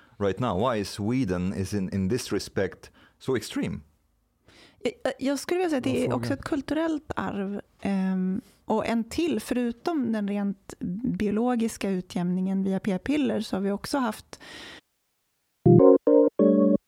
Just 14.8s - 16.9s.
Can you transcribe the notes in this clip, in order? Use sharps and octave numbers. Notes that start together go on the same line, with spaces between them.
B2 D#3 F3 G3 F4
C#4 F#4 A#4 C5
D4 A#4 C5
G3 A3 D4 C#5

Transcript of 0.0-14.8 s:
right now. Why Sweden is in, in this respect so extreme? Jag- Jag skulle vilja säga att det är också ett kulturellt arv. ehm, och en till, förutom den rent biologiska utjämningen via p-piller, så har vi också haft,